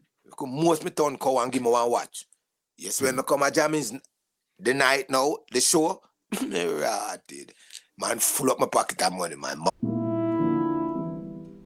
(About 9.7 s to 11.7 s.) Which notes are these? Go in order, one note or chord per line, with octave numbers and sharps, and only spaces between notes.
A#2 G3 A#3 D#4 E4
D3 F3 A#3
E3 G3 B3